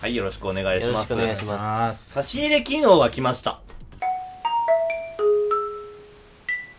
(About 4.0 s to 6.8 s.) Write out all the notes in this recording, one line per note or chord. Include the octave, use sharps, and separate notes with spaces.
F#5
A#5
E5
D7
G#4
E6
B6